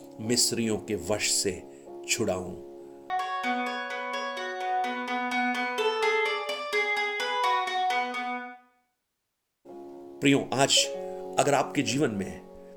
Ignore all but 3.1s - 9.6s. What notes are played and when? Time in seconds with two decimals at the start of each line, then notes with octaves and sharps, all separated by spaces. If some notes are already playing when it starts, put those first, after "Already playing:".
Already playing: F#4
3.19 C#5
3.44 B3
3.66 C#5
3.90 B3
4.13 C#5
4.37 F#4
4.60 B3
4.84 B3
5.08 B3
5.31 B3
5.55 B3
5.78 A4
6.02 G#4
6.26 D5
6.49 D5
6.73 G#4
6.97 G#4
7.20 B4
7.44 F#4
7.67 F#4
7.90 B3
8.14 B3